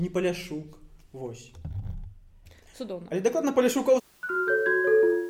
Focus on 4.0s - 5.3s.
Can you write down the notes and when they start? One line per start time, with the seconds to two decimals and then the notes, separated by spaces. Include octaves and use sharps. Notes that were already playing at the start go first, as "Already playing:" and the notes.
4.23 F#6
4.29 F#4 F6
4.47 A4 C#5 G6
4.66 F#4 G#6
4.84 A4 C#5
5.03 F4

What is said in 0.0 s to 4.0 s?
не паляшук восьось цудоўна. Але дакладна паляшукаў